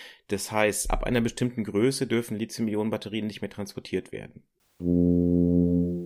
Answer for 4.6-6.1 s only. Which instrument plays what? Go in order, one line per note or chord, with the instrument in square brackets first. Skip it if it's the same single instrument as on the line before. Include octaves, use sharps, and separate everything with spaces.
[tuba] F2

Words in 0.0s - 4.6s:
Das heißt, ab einer bestimmten Größe dürfen Lithium-Ionen-Batterien nicht mehr transportiert werden.